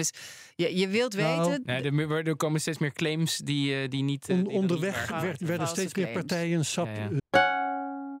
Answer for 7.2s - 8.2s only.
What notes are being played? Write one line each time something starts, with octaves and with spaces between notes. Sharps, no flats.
C#4 F#5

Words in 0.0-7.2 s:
Dus je, je wilt Nou, weten. Nee, er, er komen steeds meer claims die, eh, die niet. On- die nog onderweg niet waar- werd, werden valse steeds meer partijen sap Ja, ja.